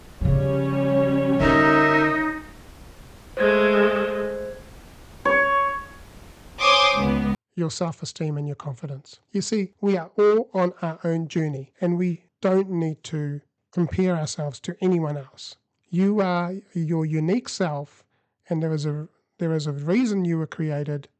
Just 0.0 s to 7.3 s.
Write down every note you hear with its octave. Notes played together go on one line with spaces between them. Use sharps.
C#3 F3 G3 C#4 C#5
D3 D#4 A#4 E5
G#3 A3 C5 G#6
C#5
C5 C#5 G#5 C6 D6 D#6
C#2 B3